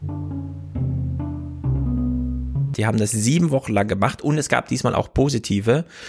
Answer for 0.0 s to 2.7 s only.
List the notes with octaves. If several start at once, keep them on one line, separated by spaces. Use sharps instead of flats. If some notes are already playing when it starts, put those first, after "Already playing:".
Already playing: F#2 D3
D4
C#4
E2 C3 C4
D4
C2 C3 D4
C#4
B3
B3
C#3